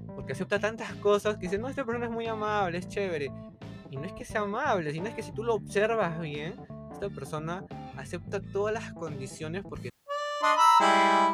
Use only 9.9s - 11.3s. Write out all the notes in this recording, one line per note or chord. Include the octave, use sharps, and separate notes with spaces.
D5
D4 D#5 C6
A#5 B5 E6
G3 G#3 E4